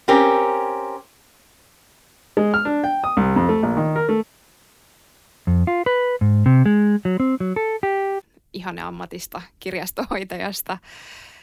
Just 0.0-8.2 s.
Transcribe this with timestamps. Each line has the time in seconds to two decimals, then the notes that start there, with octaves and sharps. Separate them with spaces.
0.08 C4 C#4 G4 A#4
2.37 G#3
2.54 F6
2.65 D4
2.84 G5
3.04 D#6
3.17 C2
3.36 F2
3.49 A3
3.63 A#1
3.77 D#3
3.96 A#4
4.09 A3
5.47 F2
5.67 F4
5.86 B4
6.21 G#2
6.46 C3
6.66 G#3
7.05 F#3
7.20 C4
7.40 F#3
7.56 A4
7.83 G4